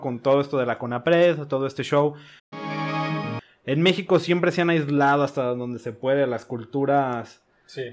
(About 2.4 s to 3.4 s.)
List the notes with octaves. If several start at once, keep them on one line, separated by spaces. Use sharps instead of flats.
D#3 G#3 C#4
D5
D#5
A#2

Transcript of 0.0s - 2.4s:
Con todo esto de la CONAPRED, todo este show.